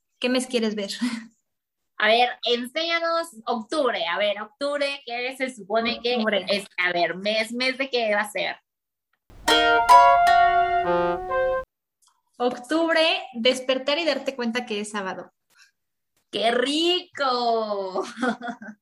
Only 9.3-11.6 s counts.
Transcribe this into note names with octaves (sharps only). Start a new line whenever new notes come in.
D#4 A#4 F5
C#5 B5
F#4
F3
C5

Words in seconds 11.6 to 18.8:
Octubre, despertar y darte cuenta que es sábado. ¡Qué rico!